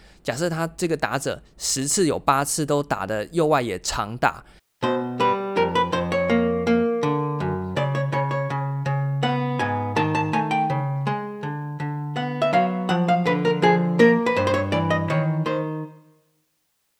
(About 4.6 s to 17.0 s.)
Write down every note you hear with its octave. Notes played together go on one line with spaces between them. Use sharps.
B2 C5
G3 B4
F2 A#4
B4
F2 C5
C#5
A#3
A#3
D3
F#2
C#3 D5
C#5
C#3 C#5
C#5
C#3
C#3
B3 F#5
G#2 G#5
D#3 A5
A5
A3 G#5
G5
C#3
G#3
D3
D3
B3 F#5
E5
F#3 F5
F3 F#5
F5
D3 B4
A#4
F3 G#4
A#3 A#4
B4
G2 C5
C5
C#5
E3 D5
D#5
D#3 C#5
D#3 C5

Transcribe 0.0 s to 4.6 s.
假设他这个打者十次有八次都打的右外野长打，